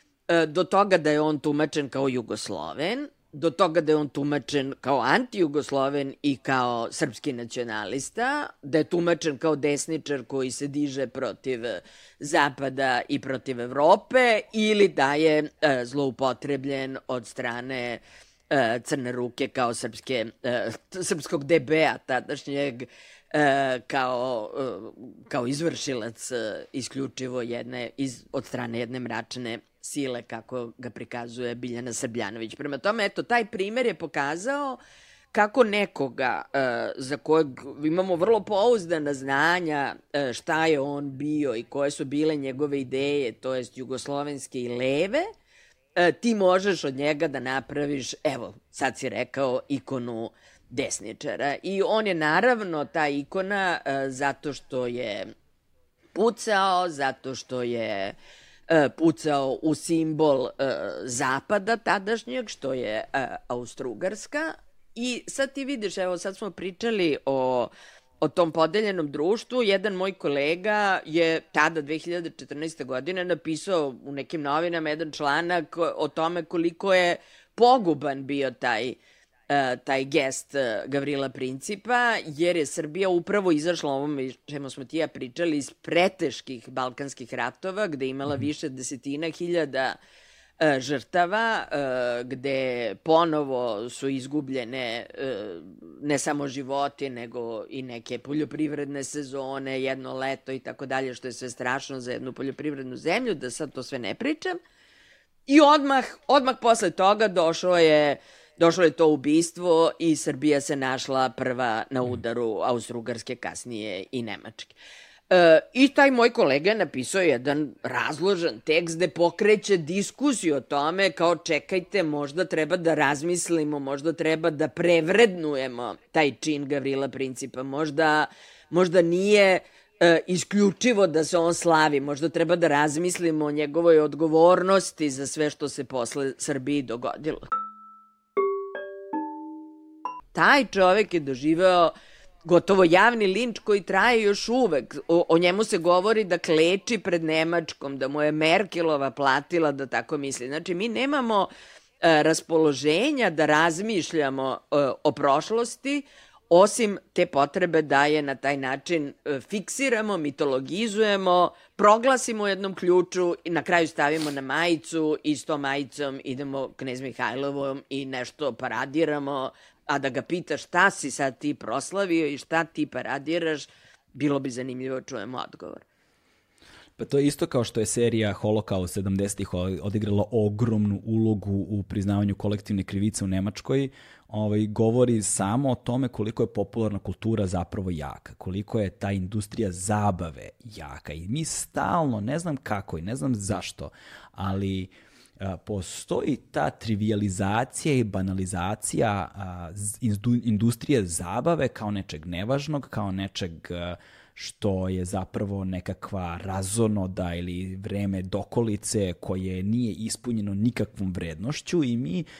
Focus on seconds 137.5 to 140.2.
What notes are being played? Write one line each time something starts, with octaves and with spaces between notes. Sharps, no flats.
E6
G4
D5
D#4
B5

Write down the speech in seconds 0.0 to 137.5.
e, do toga da je on tumačen kao Jugosloven, do toga da je on tumačen kao antijugosloven i kao srpski nacionalista, da je tumačen kao desničar koji se diže protiv Zapada i protiv Evrope ili da je e, zloupotrebljen od strane e, Crne ruke kao srpske, e, srpskog DB-a tadašnjeg e, kao, e, kao izvršilac e, isključivo jedne, iz, od strane jedne mračne sile kako ga prikazuje Biljana Srbljanović. Prema tome, eto, taj primer je pokazao kako nekoga uh, za kojeg imamo vrlo pouzdana znanja uh, šta je on bio i koje su bile njegove ideje, to jest jugoslovenske i leve, uh, ti možeš od njega da napraviš, evo, sad si rekao, ikonu desničara. I on je naravno ta ikona uh, zato što je pucao, zato što je E, pucao u simbol e, zapada tadašnjeg, što je e, Austrougarska. I sad ti vidiš, evo sad smo pričali o o tom podeljenom društvu, jedan moj kolega je tada 2014. godine napisao u nekim novinama jedan članak o tome koliko je poguban bio taj uh, E, taj gest e, Gavrila Principa, jer je Srbija upravo izašla ovom, čemu smo ti ja pričali, iz preteških balkanskih ratova, gde je imala mhm. više desetina hiljada e, žrtava, gde ponovo su izgubljene ne samo životi, nego i neke poljoprivredne sezone, jedno leto i tako dalje, što je sve strašno za jednu poljoprivrednu zemlju, da sad to sve ne pričam. I odmah, odmah posle toga došlo je uh, Došlo je to ubistvo i Srbija se našla prva na mm. udaru Austro-Ugarske, kasnije i Nemačke. E, I taj moj kolega je napisao jedan razložan tekst gde pokreće diskusiju o tome kao čekajte, možda treba da razmislimo, možda treba da prevrednujemo taj čin Gavrila Principa, možda, možda nije e, isključivo da se on slavi. Možda treba da razmislimo o njegovoj odgovornosti za sve što se posle Srbiji dogodilo.